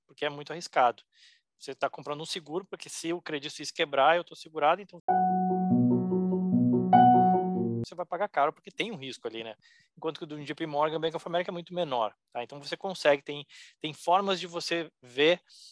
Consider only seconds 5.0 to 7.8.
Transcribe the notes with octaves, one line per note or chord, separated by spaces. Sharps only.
F#3 F#5
F#3
F#3
B2
F#3
F#3
F#3
B2
F#3
B2 F#5
F#3
F#3
A#2